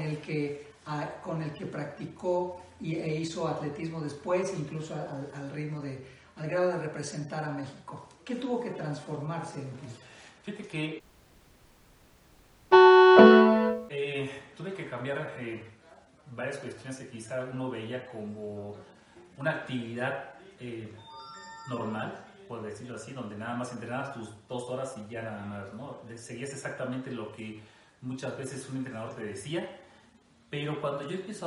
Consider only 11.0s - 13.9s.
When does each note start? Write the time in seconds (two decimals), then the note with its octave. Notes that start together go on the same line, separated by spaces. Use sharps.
12.72 F#4 A5
13.16 A3 B4 E5